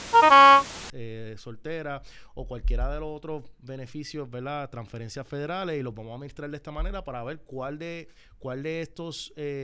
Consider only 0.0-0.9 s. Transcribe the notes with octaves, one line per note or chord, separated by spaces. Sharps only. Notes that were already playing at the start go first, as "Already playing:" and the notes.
A#4
D#4
C#4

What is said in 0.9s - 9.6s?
eh, solteras o cualquiera de los otros beneficios, ¿verdad? Transferencias federales y los vamos a administrar de esta manera para ver cuál de, cuál de estos,